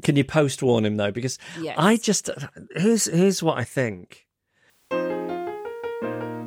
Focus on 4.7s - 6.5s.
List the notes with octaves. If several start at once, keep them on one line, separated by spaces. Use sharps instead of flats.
F3 C4 D#4 C5
G#4
F4
G#4
A#4
A#4
A#2 A#3 D#4 C5
A#4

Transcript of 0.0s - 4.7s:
Can you post warn him though? Because Yes. I just here's here's what I think.